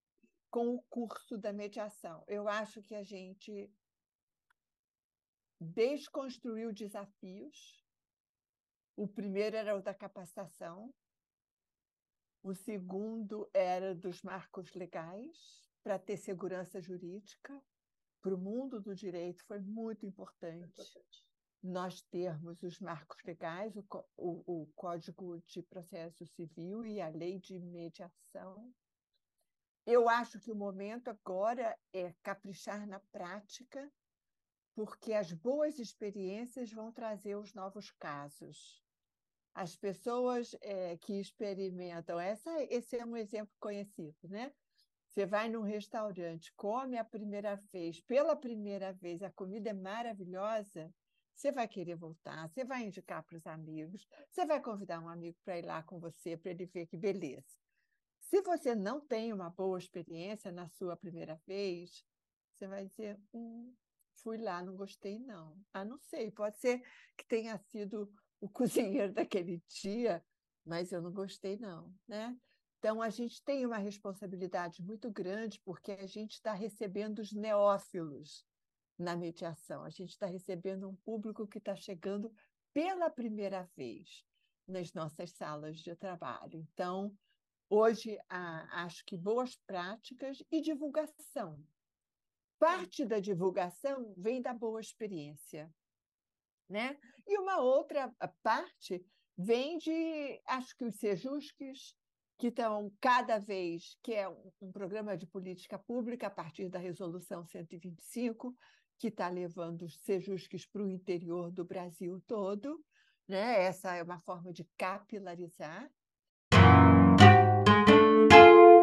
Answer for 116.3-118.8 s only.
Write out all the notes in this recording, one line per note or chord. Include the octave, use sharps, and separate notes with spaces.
F#2 A#2 E3
G#2 F#4 G4
G#3
A3 D4
F4 G#4 A4